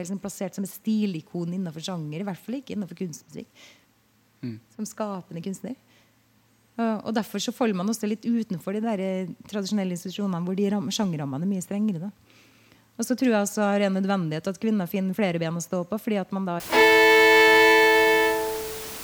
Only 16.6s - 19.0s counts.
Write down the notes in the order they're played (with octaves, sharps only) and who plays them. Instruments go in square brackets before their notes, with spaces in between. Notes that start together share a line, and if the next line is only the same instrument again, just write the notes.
[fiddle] E4 A4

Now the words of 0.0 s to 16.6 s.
liksom plassert som et stilikon innenfor sjanger? I hvert fall ikke innenfor kunstmusikk. Mm. Som skapende kunstner. Og Derfor så faller man også litt utenfor de der eh, tradisjonelle institusjonene hvor de sjangerrammene er mye strengere. Da. Og så tror jeg også er en nødvendighet at kvinner finner flere ben å stå på, fordi at man da